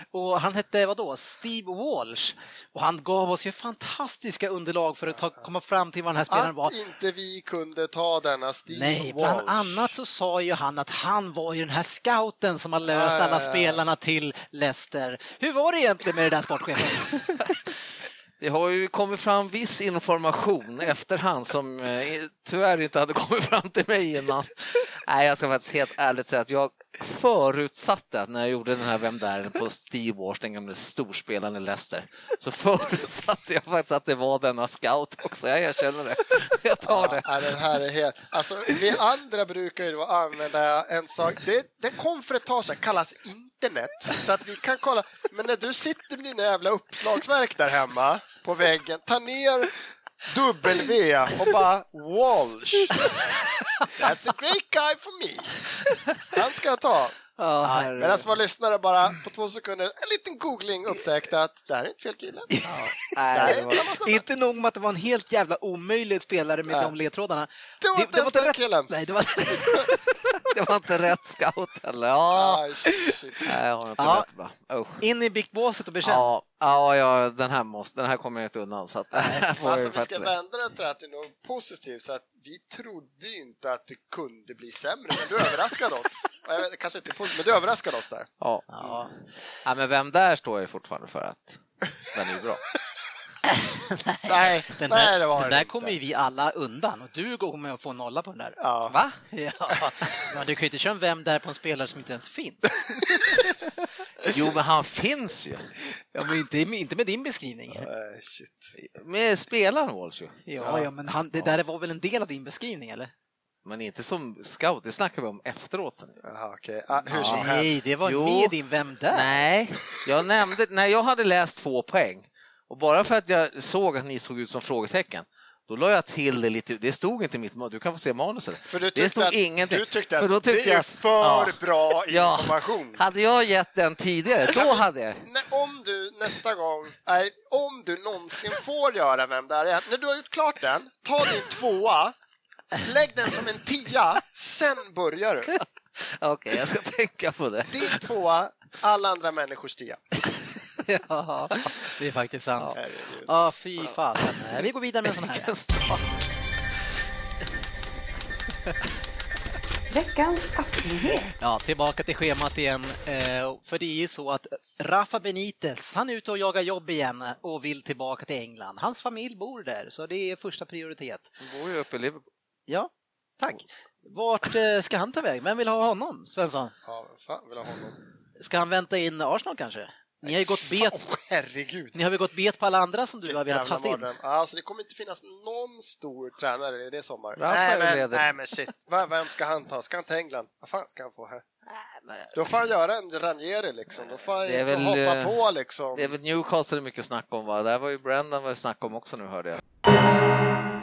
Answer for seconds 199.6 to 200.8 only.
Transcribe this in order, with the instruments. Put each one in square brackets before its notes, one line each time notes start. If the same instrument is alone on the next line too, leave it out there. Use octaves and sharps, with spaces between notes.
[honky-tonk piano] C2 G#3 A5 A#5 F#7